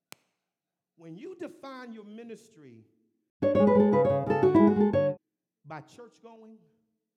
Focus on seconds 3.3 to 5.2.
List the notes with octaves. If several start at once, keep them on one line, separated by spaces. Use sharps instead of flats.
D4 C#5
G#3 C#5
B4
G#3 A4
C#3 B4
C#3 C#5
C#3 A4
D3 F#4
G#3 E4
F#4
G#3 A4
D3 C#5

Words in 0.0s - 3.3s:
When you define your ministry